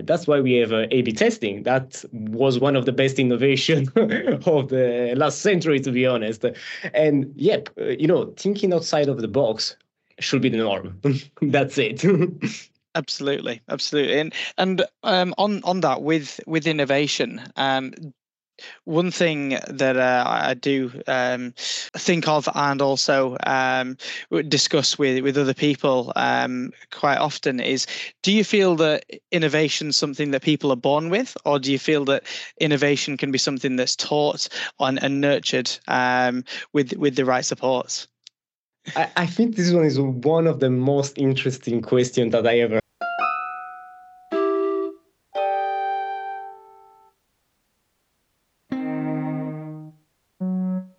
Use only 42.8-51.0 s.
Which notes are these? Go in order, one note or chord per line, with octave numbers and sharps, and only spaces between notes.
F5
F#5 D#6 E6
E4 G4
G4 A4 D5 G5 D#6
D#3 C4
F#3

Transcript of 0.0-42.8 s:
That's why we have uh, A/B testing. That was one of the best innovation of the last century, to be honest. And yep, uh, you know, thinking outside of the box should be the norm. That's it. absolutely absolutely and and um, on on that with with innovation um, one thing that uh, I do um, think of and also um, discuss with, with other people um, quite often is do you feel that innovation is something that people are born with, or do you feel that innovation can be something that's taught and nurtured um, with, with the right supports? I, I think this one is one of the most interesting questions that I ever